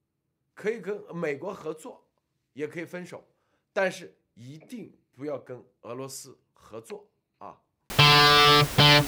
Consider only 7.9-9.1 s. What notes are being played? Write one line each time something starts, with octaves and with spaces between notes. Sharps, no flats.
D3
D3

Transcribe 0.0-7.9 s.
可以跟美国合作，也可以分手，但是一定不要跟俄罗斯合作啊！